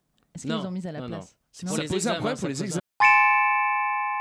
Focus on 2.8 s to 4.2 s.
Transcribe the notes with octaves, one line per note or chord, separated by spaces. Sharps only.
G#5 C6 A6 C#7 D7 E7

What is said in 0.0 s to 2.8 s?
Est-ce qu'ils les ont mis à la place? Ça les un examens, problème pour les